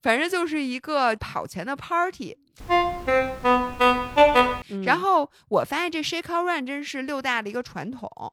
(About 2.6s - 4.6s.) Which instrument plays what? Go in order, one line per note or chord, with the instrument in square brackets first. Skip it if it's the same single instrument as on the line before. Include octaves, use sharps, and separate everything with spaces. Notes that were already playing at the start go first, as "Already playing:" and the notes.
[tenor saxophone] F4
C4
B3
B3
D4
B3